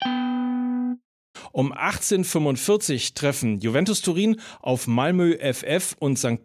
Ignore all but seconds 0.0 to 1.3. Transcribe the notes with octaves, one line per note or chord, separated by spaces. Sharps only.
B3 G5